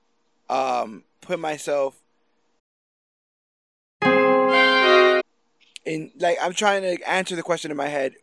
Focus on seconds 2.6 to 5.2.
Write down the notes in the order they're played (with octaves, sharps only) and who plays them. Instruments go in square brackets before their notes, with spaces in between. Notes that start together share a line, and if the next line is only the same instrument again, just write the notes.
[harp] C4 G#4
[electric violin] F5 G5 [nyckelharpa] C6
[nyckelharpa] F#4 D#5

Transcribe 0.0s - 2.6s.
um put myself